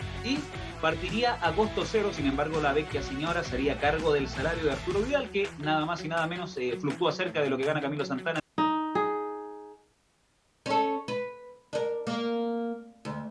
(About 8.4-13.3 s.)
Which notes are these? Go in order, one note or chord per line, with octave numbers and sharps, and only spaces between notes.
D#4
G#4
C#4 A4
B4
D4 A#4
A#3
D2